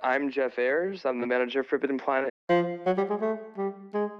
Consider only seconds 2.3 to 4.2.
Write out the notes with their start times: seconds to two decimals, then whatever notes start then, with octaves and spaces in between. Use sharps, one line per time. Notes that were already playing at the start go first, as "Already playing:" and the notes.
2.50 F3
2.86 F#3
2.98 G3
3.10 G#3
3.21 A3
3.58 G3
3.94 G#3